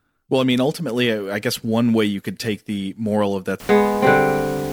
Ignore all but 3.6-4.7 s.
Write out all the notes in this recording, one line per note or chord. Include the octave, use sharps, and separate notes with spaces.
G#3 B3
D3 G3 C4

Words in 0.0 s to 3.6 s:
Well, I mean, ultimately, I guess one way you could take the moral of that